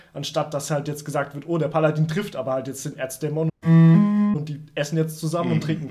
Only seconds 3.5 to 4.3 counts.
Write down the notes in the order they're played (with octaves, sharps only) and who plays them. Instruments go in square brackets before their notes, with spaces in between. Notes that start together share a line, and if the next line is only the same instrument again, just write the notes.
[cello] E3
G#3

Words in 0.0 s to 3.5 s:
anstatt dass halt jetzt gesagt wird, oh, der Paladin trifft aber halt jetzt den Erzdämon